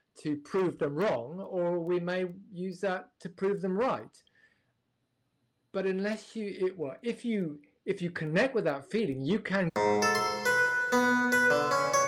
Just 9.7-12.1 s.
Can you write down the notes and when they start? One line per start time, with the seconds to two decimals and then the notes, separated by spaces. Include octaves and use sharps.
9.76 G#2
10.02 A4
10.15 C6
10.46 B4
10.92 B3
11.32 B4
11.50 D3
11.71 C#4
11.94 C#5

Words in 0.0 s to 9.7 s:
to prove them wrong, or we may use that to prove them right. But unless you, it, well, if you if you connect with that feeling, you can